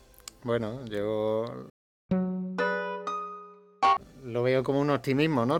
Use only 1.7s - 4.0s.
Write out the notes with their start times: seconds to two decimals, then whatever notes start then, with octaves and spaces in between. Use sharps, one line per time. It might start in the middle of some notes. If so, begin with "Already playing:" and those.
2.11 F#3
2.58 G#4 B4 D5 B5
3.07 D#6
3.83 G4 F5 G5 A#5 C#6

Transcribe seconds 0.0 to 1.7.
Bueno, yo